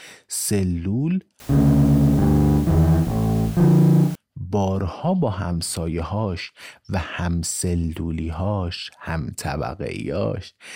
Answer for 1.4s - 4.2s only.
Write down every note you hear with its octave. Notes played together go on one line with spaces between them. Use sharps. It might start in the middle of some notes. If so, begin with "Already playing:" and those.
D2 C#3
D2 G2
E2 D#3 E3
A1
D3 F3